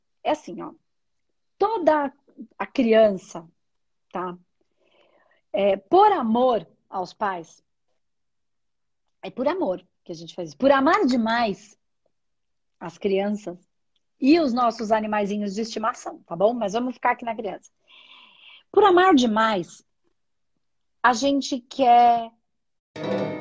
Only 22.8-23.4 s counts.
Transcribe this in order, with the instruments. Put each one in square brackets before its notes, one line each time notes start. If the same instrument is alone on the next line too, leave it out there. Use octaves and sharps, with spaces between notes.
[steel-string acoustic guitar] D#3
[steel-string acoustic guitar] E3 [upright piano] G3 C4 D#4 F#4
[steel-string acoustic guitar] D3
D#3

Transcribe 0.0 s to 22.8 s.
é assim, ó, toda a criança, tá? É, por amor aos pais, é por amor que a gente faz isso. Por amar demais as crianças e os nossos animaizinhos de estimação, tá bom? Mas vamos ficar aqui na criança. Por amar demais, a gente quer